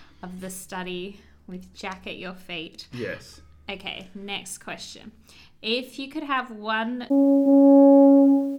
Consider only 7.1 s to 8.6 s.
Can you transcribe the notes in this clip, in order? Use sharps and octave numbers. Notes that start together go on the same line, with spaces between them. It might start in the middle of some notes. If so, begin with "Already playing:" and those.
Already playing: C#4
C#4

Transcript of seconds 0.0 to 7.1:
of the study with Jack at your feet. yes. Okay, next question. If you could have one